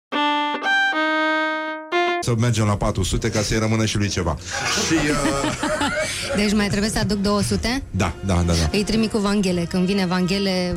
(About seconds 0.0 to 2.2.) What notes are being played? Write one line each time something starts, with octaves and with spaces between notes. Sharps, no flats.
D4
G5
D#4
F4